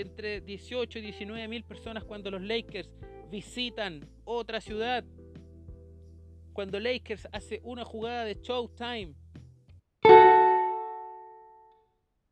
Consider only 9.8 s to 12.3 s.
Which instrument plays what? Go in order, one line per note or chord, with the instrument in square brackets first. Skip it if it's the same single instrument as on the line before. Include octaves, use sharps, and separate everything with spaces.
[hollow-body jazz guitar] F#4 A4